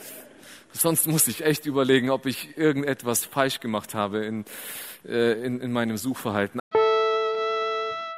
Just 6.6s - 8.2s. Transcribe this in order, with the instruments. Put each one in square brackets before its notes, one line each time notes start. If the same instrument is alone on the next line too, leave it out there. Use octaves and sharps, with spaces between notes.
[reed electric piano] A4 [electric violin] E5
[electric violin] E5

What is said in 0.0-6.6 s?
Sonst muss ich echt überlegen, ob ich irgendetwas falsch gemacht habe in, äh, in, in meinem Suchverhalten.